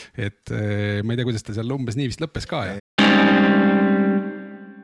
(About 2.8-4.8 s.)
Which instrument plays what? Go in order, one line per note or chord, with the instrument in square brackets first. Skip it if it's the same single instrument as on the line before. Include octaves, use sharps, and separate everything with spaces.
[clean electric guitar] G3 G#3 C4 C#4 D#4